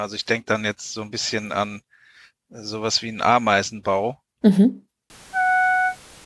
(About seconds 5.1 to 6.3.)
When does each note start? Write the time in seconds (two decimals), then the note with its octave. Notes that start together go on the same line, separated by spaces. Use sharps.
5.35 F#5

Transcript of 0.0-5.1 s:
Also ich denke dann jetzt so ein bisschen an sowas wie einen Ameisenbau. Mhm.